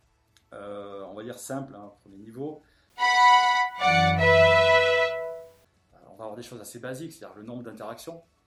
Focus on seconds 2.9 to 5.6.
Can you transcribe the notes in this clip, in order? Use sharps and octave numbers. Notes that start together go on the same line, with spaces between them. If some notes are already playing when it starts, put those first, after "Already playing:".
F#5 B5
F#2 E3 D5 F#5
B4 E5